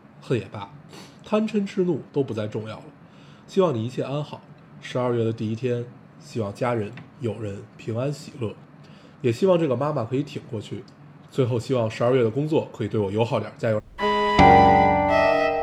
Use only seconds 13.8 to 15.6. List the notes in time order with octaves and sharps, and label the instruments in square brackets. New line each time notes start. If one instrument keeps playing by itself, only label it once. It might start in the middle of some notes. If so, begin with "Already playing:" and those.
[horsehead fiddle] G#3 B5
[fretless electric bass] C#2 F#2 [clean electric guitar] D4 [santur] A#4 F#5 G5
[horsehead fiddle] D#5 E5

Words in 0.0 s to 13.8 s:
恨也罢，贪嗔痴怒都不再重要了。希望你一切安好。十二月的第一天，希望家人、友人平安喜乐，也希望这个妈妈可以挺过去。最后，希望十二月的工作可以对我友好点，加油！